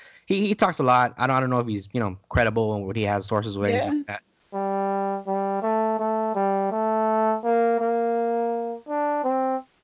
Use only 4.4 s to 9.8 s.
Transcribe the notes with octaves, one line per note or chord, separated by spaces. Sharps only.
G3
G3
A3
A3
G3
A3
A#3
A#3
D4
C4